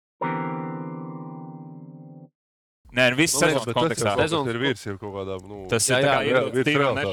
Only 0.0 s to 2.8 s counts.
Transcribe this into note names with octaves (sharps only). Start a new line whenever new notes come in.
D3 E3 B3 C4 G4 A#4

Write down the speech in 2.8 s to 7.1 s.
Nē, nu, viss Nu, sezonas tas kontekstā. Sezonas- ir virs jau kaut kādā. Nu, Tas Jā, ir tā jā, virs tīram realitātes.